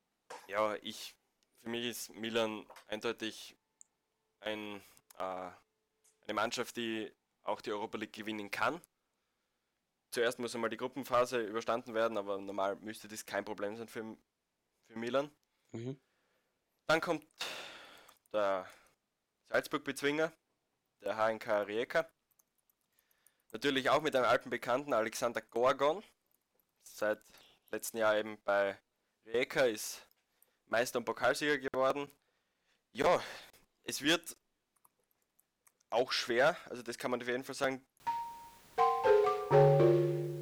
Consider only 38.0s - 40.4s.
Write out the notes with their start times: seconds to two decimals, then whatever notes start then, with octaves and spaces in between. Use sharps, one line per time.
38.07 A#5
38.78 A#4 F#5 G5 C6
39.04 G#4 A4 B4 C5 A5
39.24 F#5 D6
39.51 D3 F#4 G#4 C#5 G5 A5
39.80 F4 F#4 A#4 D5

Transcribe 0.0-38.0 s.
Ja, ich für mich ist Milan eindeutig ein, äh, eine Mannschaft, die auch die Europa League gewinnen kann zuerst muss einmal die Gruppenphase überstanden werden, aber normal müsste das kein Problem sein für, für Milan. Mhm. Dann kommt der Salzburg-Bezwinger, der HNK Rijeka. Natürlich auch mit einem alten Bekannten, Alexander Gorgon. Seit letzten Jahr eben bei Rijeka, ist Meister und Pokalsieger geworden. Ja, es wird auch schwer, also das kann man auf jeden Fall sagen.